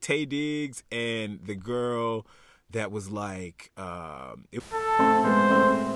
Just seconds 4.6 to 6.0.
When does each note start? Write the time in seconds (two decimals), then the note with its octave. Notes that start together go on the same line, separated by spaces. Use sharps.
4.74 A4
4.99 A3 C4
5.24 G#3 B3 C5
5.50 A3 C4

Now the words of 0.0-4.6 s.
Taye Diggs and the girl that was like um, it